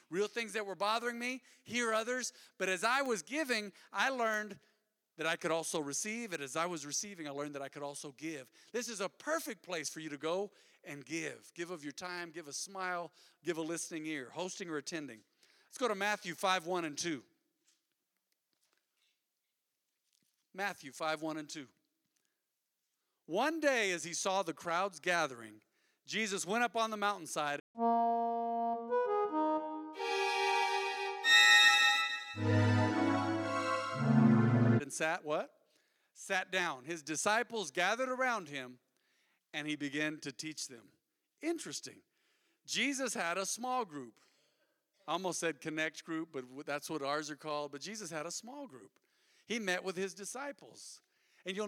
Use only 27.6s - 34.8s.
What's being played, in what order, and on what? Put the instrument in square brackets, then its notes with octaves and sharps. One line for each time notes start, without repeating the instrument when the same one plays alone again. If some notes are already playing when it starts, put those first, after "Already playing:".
[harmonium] A#3
B4
G#4
D#4
[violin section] G4 A#4 G#5
[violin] G#5 A#6 [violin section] E6 B6
[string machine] G#2 B3 D#4 A#4 A5 B5
C#4 E4 F#5 C#6
C5 E5 C#6 E6 F6
A#2 C#3 A3 B3 F4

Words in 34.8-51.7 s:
and sat what? Sat down. His disciples gathered around him and he began to teach them. Interesting. Jesus had a small group. I almost said connect group, but that's what ours are called. But Jesus had a small group. He met with his disciples. And you'll